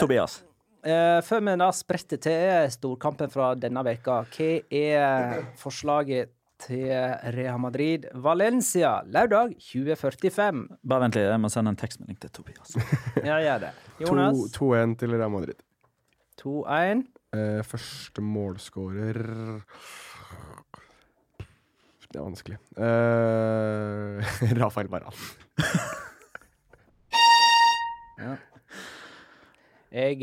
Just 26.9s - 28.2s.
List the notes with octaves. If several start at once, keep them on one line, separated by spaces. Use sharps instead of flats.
A#5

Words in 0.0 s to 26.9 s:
Tobias. Uh, før vi da spretter til storkampen fra denne veka, hva er forslaget til Real Madrid Valencia lørdag 2045? Bare vent litt, jeg må sende en tekstmelding til Tobias. Ja, gjør det. Jonas, 2-1 til Real Madrid. 2-1. Eh, første målskårer Det er vanskelig. Eh, Rafael Varan.